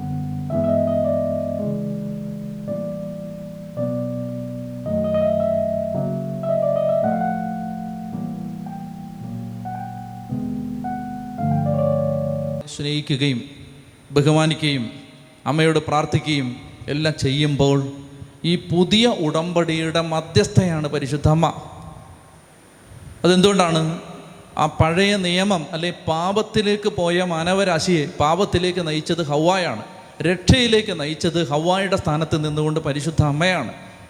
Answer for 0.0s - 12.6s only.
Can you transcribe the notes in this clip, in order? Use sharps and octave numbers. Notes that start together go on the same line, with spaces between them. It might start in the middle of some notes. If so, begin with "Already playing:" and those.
Already playing: F#2 D3 G3 B3 F#5
G2 E3 G#3 B3 E5
E5
D#5
D#5
D5
C#3 E3 G#3
A2 E3 G3 A#3 D5
B2 F#3 B3 D5
F#2 D#3 F#3 A3 D#5
D#5
D#5
E5
E5
C#3 F#3 A#3
E5
D#5
D5
D#5
E5
A2 F3 A3 F#5
F5
F#5
A2 E3 G3 A#3
G5
A#2 F#3 A#3
F#5
G5
E2 C3 D#3 G#3 B3
F#5
G2 D3 F3 A3 F5
G5
D5
C#5
D5